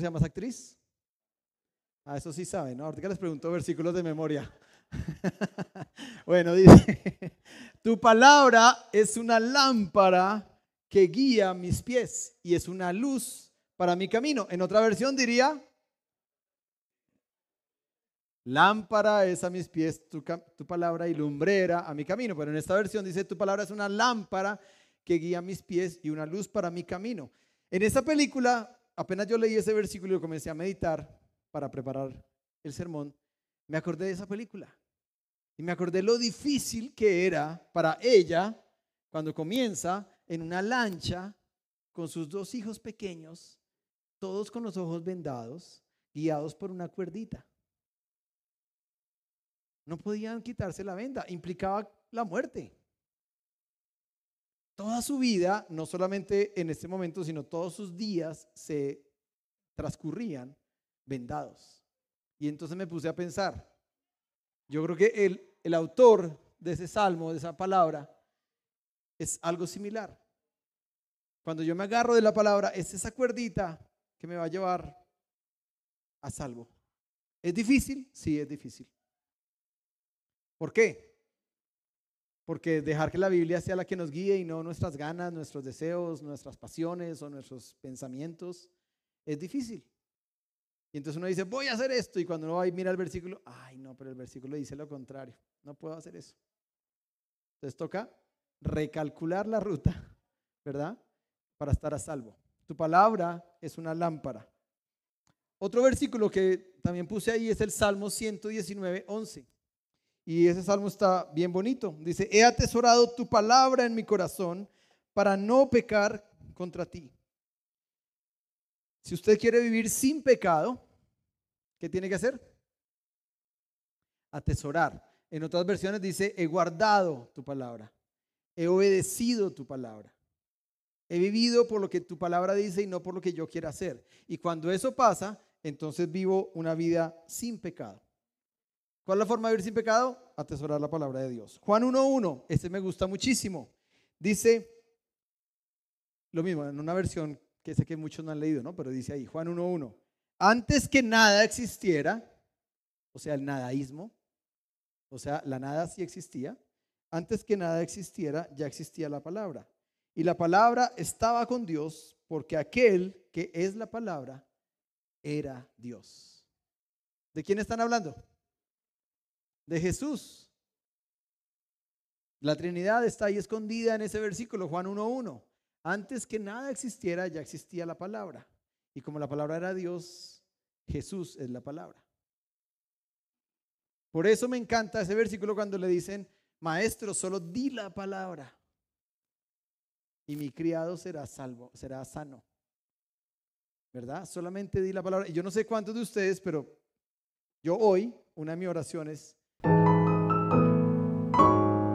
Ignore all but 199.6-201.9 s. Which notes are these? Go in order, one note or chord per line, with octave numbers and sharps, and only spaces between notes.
G#2 E3 G#3 A5
B5
D#6
E6
A2 E3 B3 D#6
B5
G#2 F#3 C#4 C#6